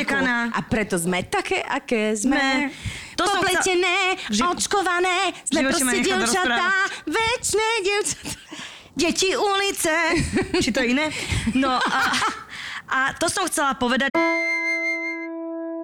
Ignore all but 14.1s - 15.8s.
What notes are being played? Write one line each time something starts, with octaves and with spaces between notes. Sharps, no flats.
E4 C7